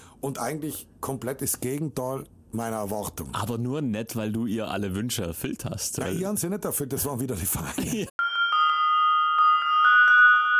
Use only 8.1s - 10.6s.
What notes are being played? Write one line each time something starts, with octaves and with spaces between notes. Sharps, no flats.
F6
F6
D#6
D#6
D#6
F6
F#6
F#6